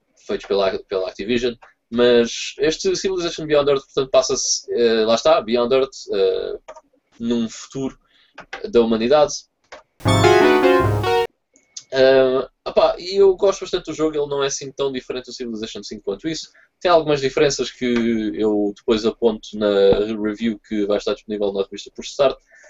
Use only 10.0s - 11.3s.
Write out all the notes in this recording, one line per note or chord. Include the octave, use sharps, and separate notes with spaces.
G#1 G#2 C3 F3 C#6 A6
F4 F#4 G#4 E5 F#5 G#5
A3 D4 D#4 F#4 A4 B4
C#4 F4 F#4 C5
C2 G#2
F#4 A#4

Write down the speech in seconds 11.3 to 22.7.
Uh, opá, e eu gosto bastante do jogo, ele não é assim tão diferente do Civilization 5 quanto isso. Tem algumas diferenças que eu depois aponto na review que vai estar disponível na revista por Start.